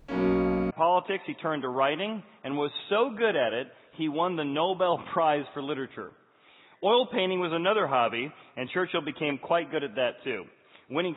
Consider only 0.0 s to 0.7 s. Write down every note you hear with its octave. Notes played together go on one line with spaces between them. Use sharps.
B1 B2 A#3 C#4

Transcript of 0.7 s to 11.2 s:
politics, he turned to writing and was so good at it, he won the Nobel Prize for Literature. Oil painting was another hobby, and Churchill became quite good at that too, winning